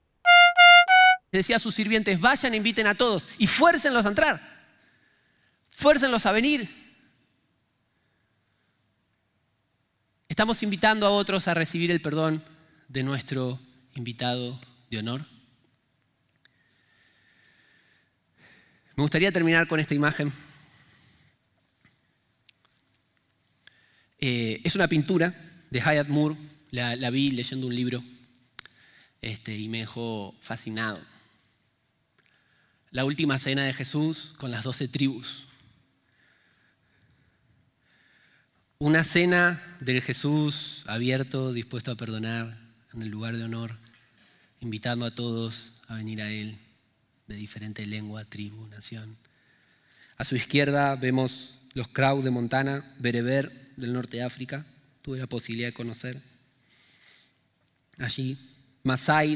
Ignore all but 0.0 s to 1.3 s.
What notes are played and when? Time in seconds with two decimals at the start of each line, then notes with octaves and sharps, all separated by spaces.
0.27 F5
0.58 F5
0.89 F#5